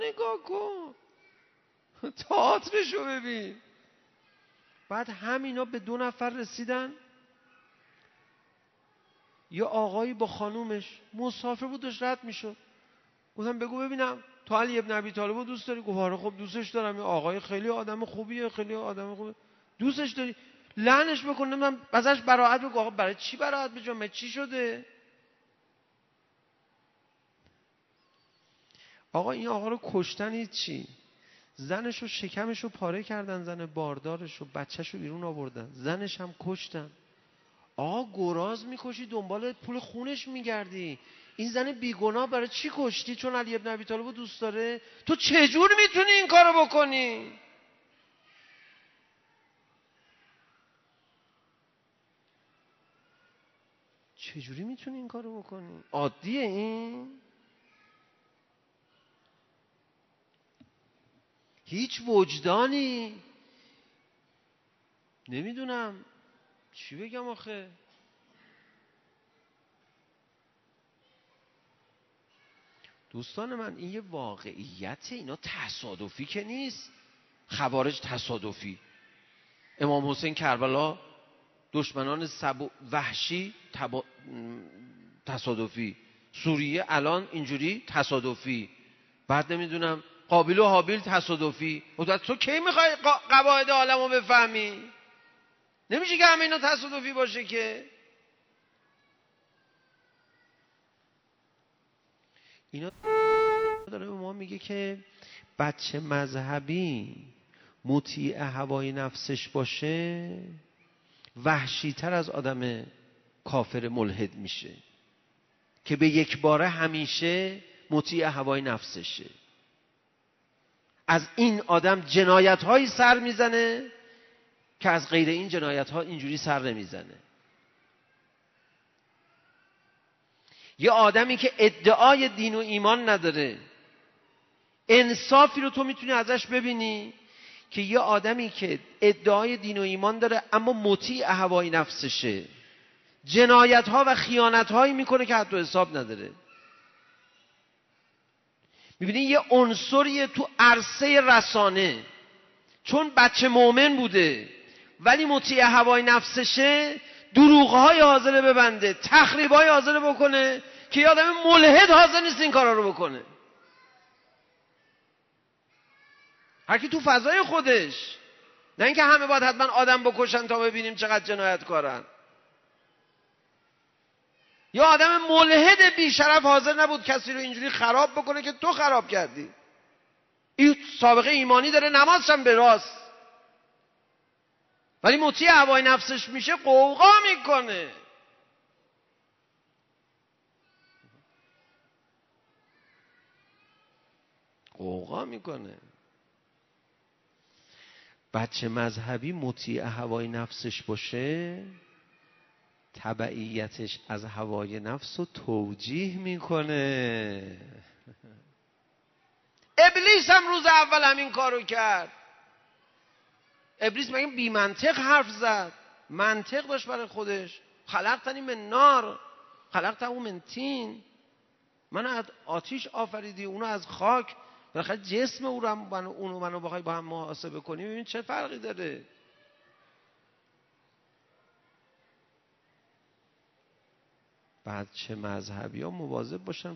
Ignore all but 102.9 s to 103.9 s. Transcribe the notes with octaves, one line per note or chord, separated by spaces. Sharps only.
A4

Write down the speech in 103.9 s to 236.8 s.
داره به ما میگه که بچه مذهبی مطیع هوای نفسش باشه وحشیتر از آدم کافر ملحد میشه که به یک باره همیشه مطیع هوای نفسشه. از این آدم جنایت هایی سر می‌زنه که از غیر این جنایت ها اینجوری سر نمی‌زنه. یه آدمی که ادعای دین و ایمان نداره انصافی رو تو می‌تونی ازش ببینی که یه آدمی که ادعای دین و ایمان داره اما مطیع هوای نفسشه. جنایت ها و خیانت هایی می‌کنه که حتی حساب نداره. می‌بینی یه عنصری تو عرصه رسانه. چون بچه مؤمن بوده ولی مطیع هوای نفسشه دروغهای حاضره ببنده تخریبهای حاضره بکنه که آدم ملحد حاضر نیست این کارا رو بکنه. هر کی تو فضای خودش. نه اینکه همه باید حتما آدم بکشن تا ببینیم چقدر جنایت کارن یا آدم ملحد بیشرف حاضر نبود کسی رو اینجوری خراب بکنه که تو خراب کردی. این سابقه ایمانی داره نمازش هم به راست. ولی مطیع هوای نفسش میشه قوقا می‌کنه. قوقا می‌کنه. بچه مذهبی مطیع هوای نفسش باشه تبعیتش از هوای نفس رو توجیه می‌کنه. ابلیس هم روز اول همین کارو کرد. ابلیس مگه بی منطق حرف زد؟ منطق داشت برای خودش. خلقتنی من نار. خلقتنی من تین. من از آتیش آفریدی اونو از خاک. بالاخره جسم او رو منو اونو منو بخوای با هم محاسبه کنی ببین چه فرقی داره. بعد چه مذهبی ها مواظب باشن